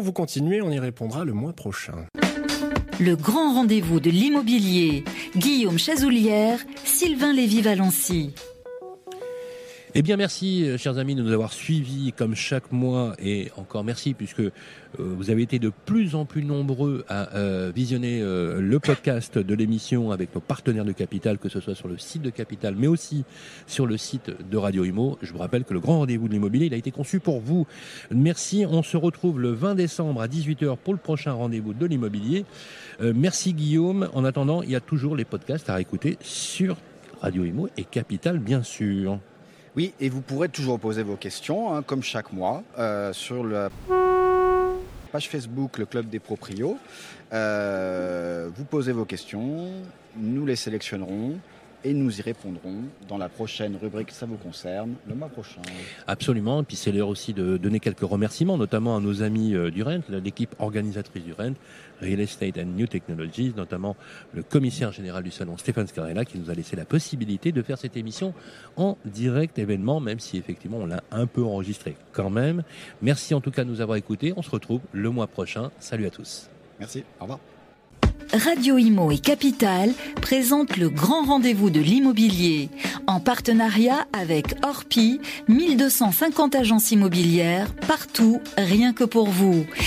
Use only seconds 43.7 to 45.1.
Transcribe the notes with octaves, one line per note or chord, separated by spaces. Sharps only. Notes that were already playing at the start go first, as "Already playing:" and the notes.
F#4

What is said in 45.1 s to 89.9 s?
page Facebook Le Club des Proprios. Euh, vous posez vos questions, nous les sélectionnerons et nous y répondrons dans la prochaine rubrique Ça vous concerne, le mois prochain. Absolument. Et puis c'est l'heure aussi de donner quelques remerciements, notamment à nos amis euh, du Rent, l'équipe organisatrice du Rent, Real Estate and New Technologies, notamment le commissaire général du salon Stéphane Scarella, qui nous a laissé la possibilité de faire cette émission en direct événement, même si effectivement on l'a un peu enregistré quand même. Merci en tout cas de nous avoir écoutés. On se retrouve le mois prochain. Salut à tous. Merci. Au revoir. Radio Imo et Capital présentent le grand rendez-vous de l'immobilier en partenariat avec Orpi, 1250 agences immobilières partout, rien que pour vous.